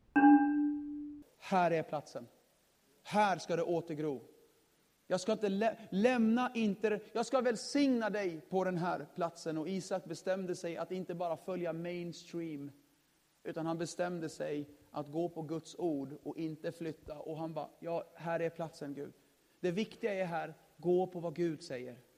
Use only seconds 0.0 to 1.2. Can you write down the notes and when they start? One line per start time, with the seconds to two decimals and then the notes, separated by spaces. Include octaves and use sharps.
0.16 D4